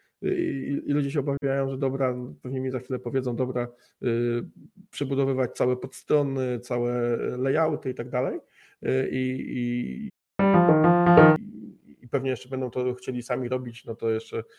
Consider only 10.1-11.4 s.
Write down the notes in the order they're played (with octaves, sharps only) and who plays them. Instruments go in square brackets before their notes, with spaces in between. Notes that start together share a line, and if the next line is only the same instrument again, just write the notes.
[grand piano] G3
F3
D#3
F3
F3
D#3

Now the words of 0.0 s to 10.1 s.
i, i, ludzie się obawiają, że dobra, pewnie mi za chwilę powiedzą, dobra, yy, przebudowywać całe podstrony, całe layouty i tak dalej. Y, I,